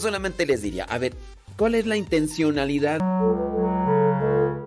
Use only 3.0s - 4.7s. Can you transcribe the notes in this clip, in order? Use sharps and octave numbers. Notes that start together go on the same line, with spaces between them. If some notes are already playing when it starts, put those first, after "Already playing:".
Already playing: F#3
C#2 A4
B4
F#3 A4
C#3 A4
C#2 A4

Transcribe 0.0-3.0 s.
solamente les diría, a ver, ¿cuál es la intencionalidad